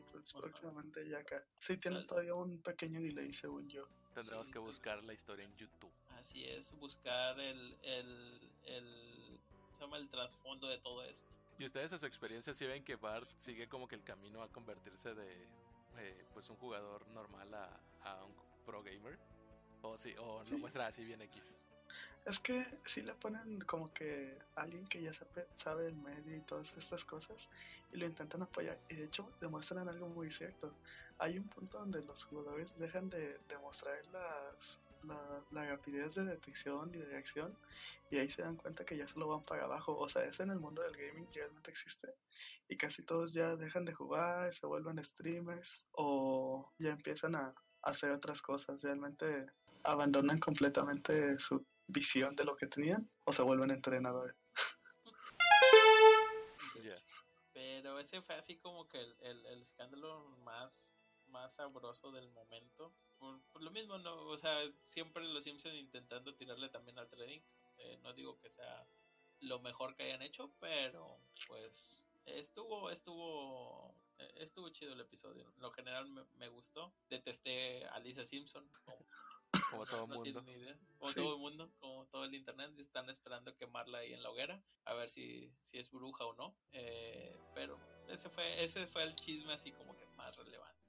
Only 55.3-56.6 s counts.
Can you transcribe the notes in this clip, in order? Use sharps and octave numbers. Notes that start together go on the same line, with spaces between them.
F5
G#5
C5
A4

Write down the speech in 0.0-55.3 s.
pues próximamente ya acá. Sí, tiene todavía un pequeño delay, según yo. Tendremos que buscar la historia en YouTube. Así es, buscar el, el, el llama el trasfondo de todo esto. ¿Y ustedes a su experiencia si ven que Bart sigue como que el camino a convertirse de eh, pues un jugador normal a, un pro gamer? O sí, o no muestra así bien X. Es que si le ponen como que alguien que ya sabe, sabe el medio y todas estas cosas y lo intentan apoyar. Y de hecho demuestran algo muy cierto. Hay un punto donde los jugadores dejan de demostrar las, la, rapidez de detección y de reacción y ahí se dan cuenta que ya se lo van para abajo. O sea, eso en el mundo del gaming realmente existe y casi todos ya dejan de jugar, se vuelven streamers o ya empiezan a, hacer otras cosas. Realmente abandonan completamente su visión de lo que tenían o se vuelven entrenadores.